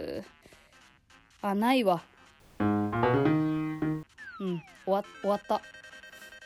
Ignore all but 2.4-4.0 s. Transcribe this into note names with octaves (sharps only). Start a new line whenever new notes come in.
G#2
A#2
B2
C#3
D#3
D#3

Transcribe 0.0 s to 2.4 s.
あ、ないわ。